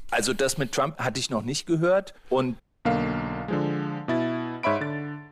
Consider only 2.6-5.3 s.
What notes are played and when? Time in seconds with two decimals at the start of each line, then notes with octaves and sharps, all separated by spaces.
2.85 B1 D3 A#3 F5
3.48 D3 F3 G#3
4.08 B2 E4 A6
4.63 G#2 C#5 E5 B5 D7
4.81 D3 A6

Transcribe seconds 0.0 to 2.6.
Also das mit Trump hatte ich noch nicht gehört und